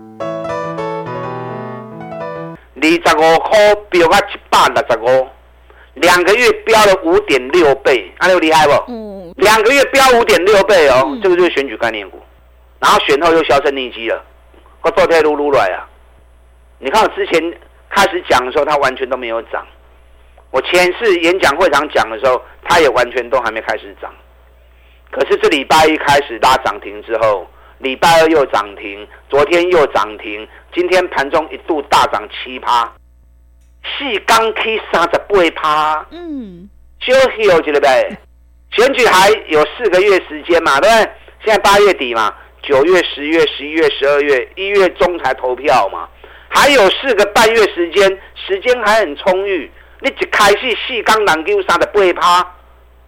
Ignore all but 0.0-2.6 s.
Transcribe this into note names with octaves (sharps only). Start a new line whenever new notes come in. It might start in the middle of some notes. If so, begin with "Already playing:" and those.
Already playing: A2
E3 C#5 E5
E5
B4 D5
E3
A4 C#5
B2 B4
C#5
G4 B4
A3
E3
F#5
E5
B4 D5
E3